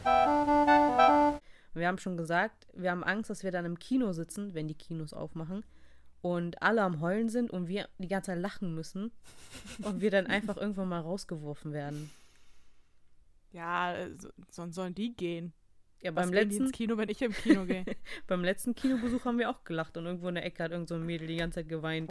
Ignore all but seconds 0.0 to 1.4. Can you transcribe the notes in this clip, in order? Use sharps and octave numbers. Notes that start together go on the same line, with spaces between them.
B3 E5 G5
D4
D4
D4 F#5 A5
B3
E5 G5
D4